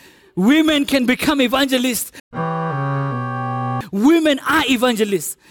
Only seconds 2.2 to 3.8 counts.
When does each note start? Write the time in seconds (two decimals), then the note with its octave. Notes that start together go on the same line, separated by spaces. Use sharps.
2.33 E3 G4 C#5 G5
2.72 C#3
3.11 B2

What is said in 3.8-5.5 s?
Women are evangelists.